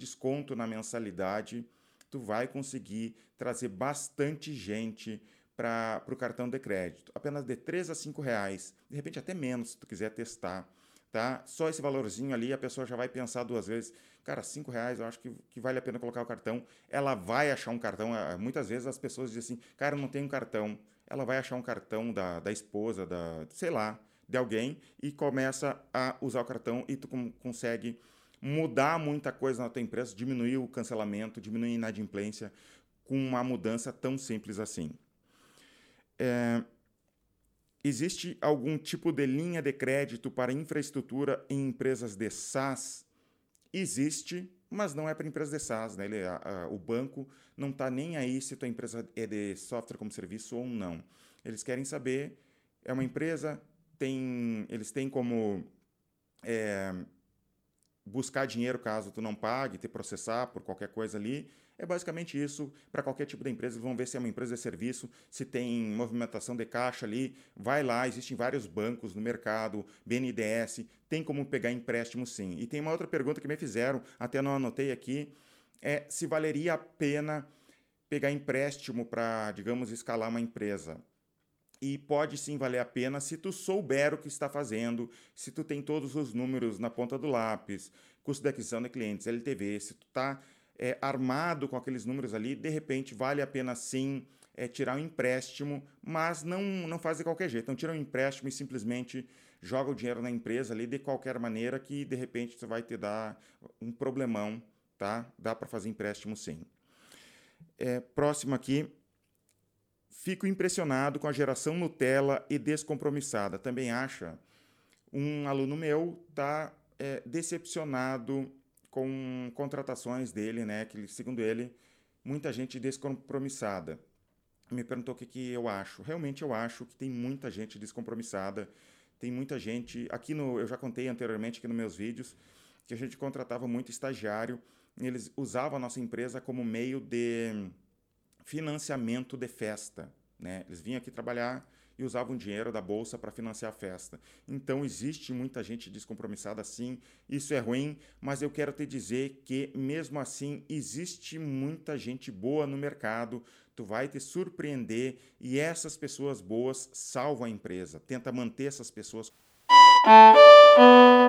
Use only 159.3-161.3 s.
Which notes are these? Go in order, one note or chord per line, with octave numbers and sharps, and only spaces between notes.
B5
A3
D5
B3